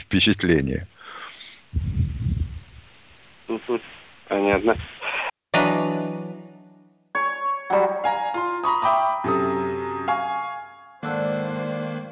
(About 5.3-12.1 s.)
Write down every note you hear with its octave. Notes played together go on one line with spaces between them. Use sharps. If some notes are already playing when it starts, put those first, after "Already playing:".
E3 F#3 D4 B4 D#5 A#5
C#5
F#3 G3
F5 G#5 A#5
F4 C6
A#5 B5 C#6 D#6
E5 G5 B5 D6 D#6
F#2 C3 A4 D#6
F5 G#5 C#6
G#2 D#3 A#3 D4 A4 C5 F#5